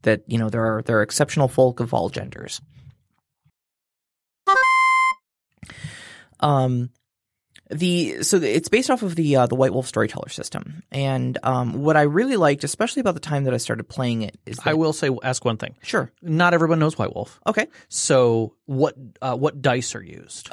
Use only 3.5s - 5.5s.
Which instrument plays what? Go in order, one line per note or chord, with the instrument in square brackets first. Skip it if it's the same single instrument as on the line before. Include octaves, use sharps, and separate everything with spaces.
[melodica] G4
C5
C6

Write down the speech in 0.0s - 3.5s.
That you know there are there are exceptional folk of all genders.